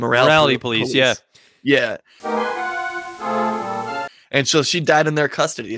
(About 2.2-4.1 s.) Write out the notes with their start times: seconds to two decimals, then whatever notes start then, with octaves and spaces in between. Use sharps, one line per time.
2.24 A3 B3 D#4 G4 A#4
2.36 B4 G#5 C6
2.55 F4 F#5
3.19 C3 A3 F4 G#4 A4
3.58 A#2 G3 A4
3.87 C#3 F5 A5 F6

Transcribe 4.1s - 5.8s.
And so she died in their custody.